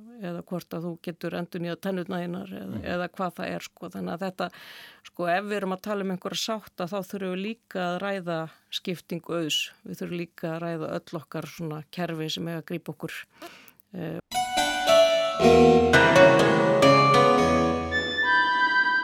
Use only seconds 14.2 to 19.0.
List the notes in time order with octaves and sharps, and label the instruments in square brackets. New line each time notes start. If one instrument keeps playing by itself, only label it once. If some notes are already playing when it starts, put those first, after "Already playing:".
[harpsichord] F#5 B5
D4 F#5 G5 B5
C#5 D5 E5
E2 B2 A#3
[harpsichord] C3 D#3 [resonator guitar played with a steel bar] E3 G3 A#3 [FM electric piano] F#6
[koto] C#3 F#4 [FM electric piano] C#5
[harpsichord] A1 D#3 [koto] G#3
[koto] C#3 [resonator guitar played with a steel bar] D5 [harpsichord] D#5 F5
[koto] B3 [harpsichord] F4 B4
[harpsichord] E2 C#5 D#5
[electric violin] A6
B5 G6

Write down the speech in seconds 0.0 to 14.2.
eða hvort að þú getur endur nýja tennutnæginar eða, mm. eða hvað það er sko. Þannig að þetta, sko, ef við erum að tala um einhverja sátta þá þurfum við líka að ræða skiptingu auðs. Við þurfum líka að ræða öll okkar svona kerfi sem er að grípa okkur uh,